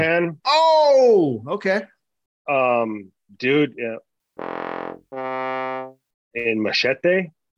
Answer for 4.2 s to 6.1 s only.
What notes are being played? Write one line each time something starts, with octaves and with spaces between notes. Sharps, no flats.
F1
C3